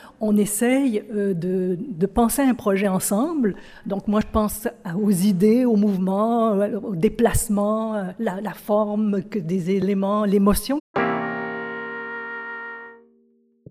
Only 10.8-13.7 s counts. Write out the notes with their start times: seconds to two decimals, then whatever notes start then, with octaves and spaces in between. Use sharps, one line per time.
10.96 A1 C3 A#3 E4 G4 F5
11.20 A#4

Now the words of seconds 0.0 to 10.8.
on essaye euh, de, de, penser un projet ensemble. Donc moi, je pense aux idées, aux mouvements, euh, aux déplacements, euh, la, la forme que des éléments, l'émotion